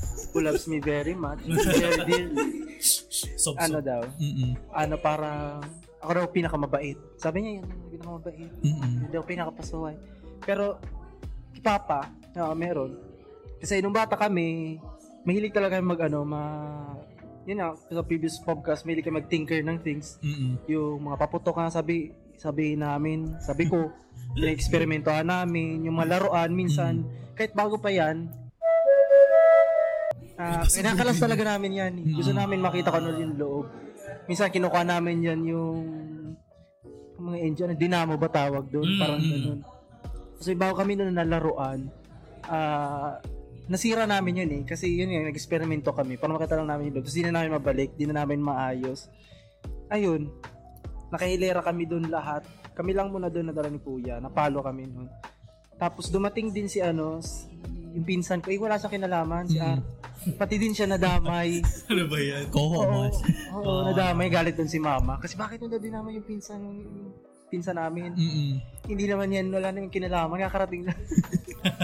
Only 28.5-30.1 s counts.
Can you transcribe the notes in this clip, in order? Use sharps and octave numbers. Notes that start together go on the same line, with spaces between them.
E5
C#5
C#5
E5
D#5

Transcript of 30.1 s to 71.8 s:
ah, kinakalas talaga namin yan. eh. Gusto namin makita ko ano yung loob. Minsan kinukuha namin yan yung yung mga engine, ano, dinamo ba tawag doon? Mm, Parang ganun. Kasi bago kami noon na laruan, ah, nasira namin yun eh. Kasi yun yung nag-experimento kami. Para makita lang namin yung loob. Tapos di na namin mabalik, di na namin maayos. Ayun, nakahilera kami doon lahat. Kami lang muna doon nadala ni Kuya. Napalo kami noon. Tapos dumating din si ano, si, yung pinsan ko. Eh, wala siyang kinalaman. Si Mm. Art. Pati din siya nadamay. ano ba yan? Koho, Oo, mas. oo, nadamay. Galit doon si mama. Kasi bakit mo din naman yung pinsan yung pinsan namin? Mm-mm. Hindi naman yan, wala naman kinalaman. Kakarating lang.